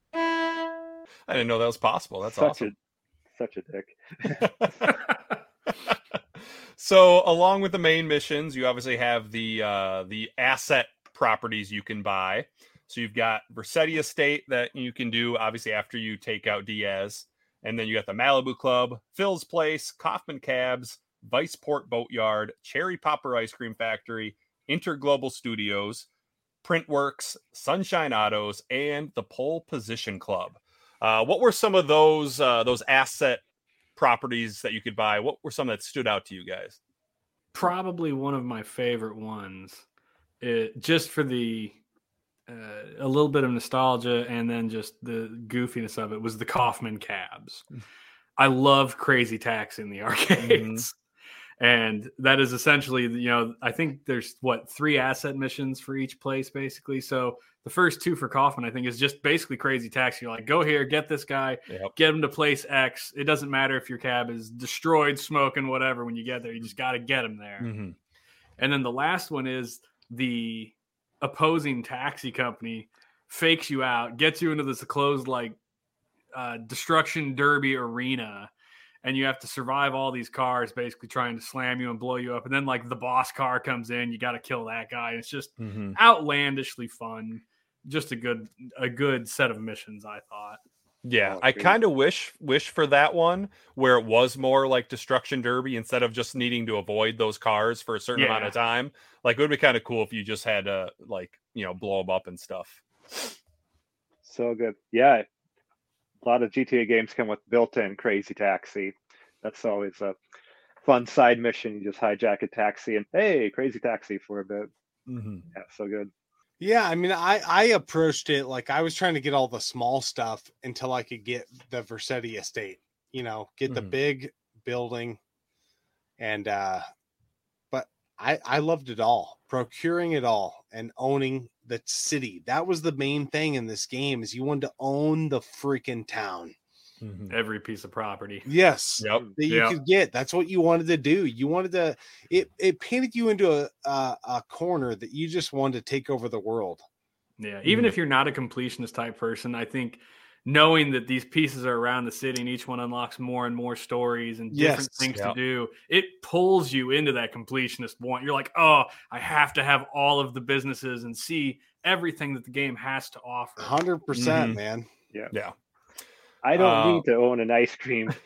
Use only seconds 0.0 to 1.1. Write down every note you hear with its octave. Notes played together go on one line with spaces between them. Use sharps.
E4